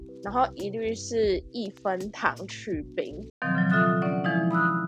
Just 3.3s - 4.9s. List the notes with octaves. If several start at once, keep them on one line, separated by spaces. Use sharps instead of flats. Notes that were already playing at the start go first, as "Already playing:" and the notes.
B2 D#3 F3 F#3 C4
C#3 F3 F#3
F4 A4 E5 D#6 F#6 A6
C#4 D5 F#5
E3 F3 G#3 D#4 E4
B5 D#6 E6 F#6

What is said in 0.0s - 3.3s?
然后一律是一分糖去冰。